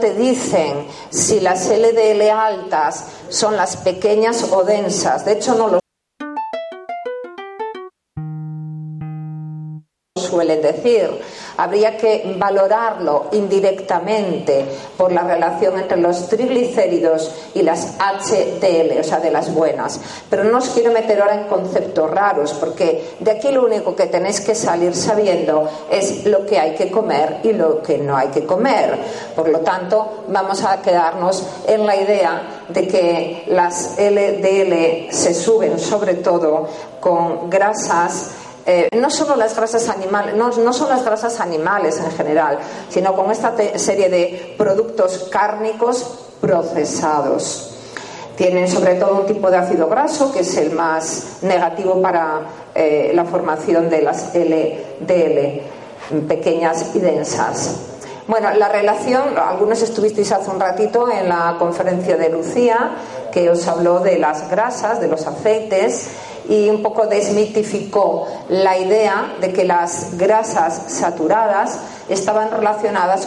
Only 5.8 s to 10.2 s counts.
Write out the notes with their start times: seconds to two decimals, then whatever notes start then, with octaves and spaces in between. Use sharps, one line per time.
6.20 D4
6.36 A5
6.53 E5
6.72 F#4
6.89 F5
7.05 B4
7.24 F4
7.38 G4
7.59 A4
7.75 F#4
8.17 D#3
9.01 D#3